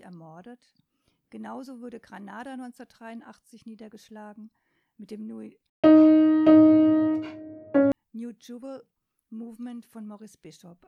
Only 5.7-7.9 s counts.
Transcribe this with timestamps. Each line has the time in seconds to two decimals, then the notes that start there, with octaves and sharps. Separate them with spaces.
5.84 D#4
6.46 D#4
7.74 C#4